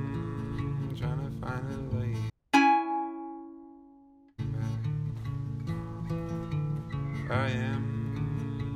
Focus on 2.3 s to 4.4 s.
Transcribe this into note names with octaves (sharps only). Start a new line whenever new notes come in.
C#4 E4 G#5